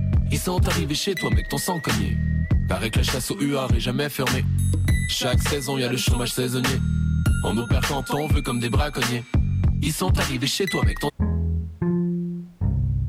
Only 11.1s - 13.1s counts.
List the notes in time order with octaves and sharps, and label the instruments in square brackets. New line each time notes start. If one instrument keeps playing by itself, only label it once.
[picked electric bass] E2 G#3
F3
G1 C2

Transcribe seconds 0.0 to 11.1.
Ils sont arrivés chez toi, mec, ton sang cogné. Paraît que la chasse au UR est jamais fermée. Chaque saison, y a le chômage saisonnier. On nous perd quand on veut comme des braconniers. Ils sont arrivés chez toi, mec, ton